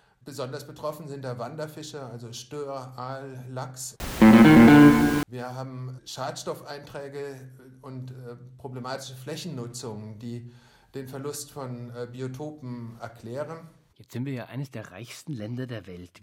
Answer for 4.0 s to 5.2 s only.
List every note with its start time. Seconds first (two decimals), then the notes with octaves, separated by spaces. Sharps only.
4.22 A2
4.33 A#2
4.45 D#3
4.56 A#2
4.68 D3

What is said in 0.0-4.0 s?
Besonders betroffen sind da Wanderfische, also Stör, Aal, Lachs.